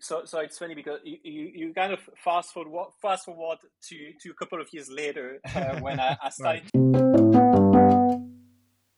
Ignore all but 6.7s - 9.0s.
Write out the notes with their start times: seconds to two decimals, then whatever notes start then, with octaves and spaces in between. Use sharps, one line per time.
6.74 C3
6.94 C4
7.14 A2
7.34 B3
7.53 G2
7.73 B3